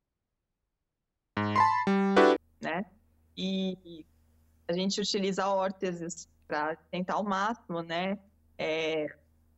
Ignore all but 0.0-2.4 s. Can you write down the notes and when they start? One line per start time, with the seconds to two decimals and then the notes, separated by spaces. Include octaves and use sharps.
1.37 G#2
1.56 A5 B5 C6
1.87 G3
2.16 D4 E4 F#4 G4 A4 B4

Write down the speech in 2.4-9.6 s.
né? E a gente utiliza órteses para tentar ao máximo, né? É,